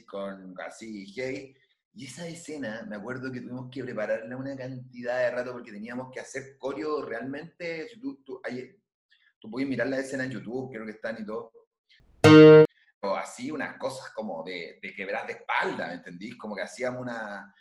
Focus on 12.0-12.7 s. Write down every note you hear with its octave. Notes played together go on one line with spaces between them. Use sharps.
D#3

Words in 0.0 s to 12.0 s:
Con así, gay y esa escena, me acuerdo que tuvimos que prepararla una cantidad de rato porque teníamos que hacer coreo realmente. Tú, tú, mirar la escena en YouTube, creo que están y todo.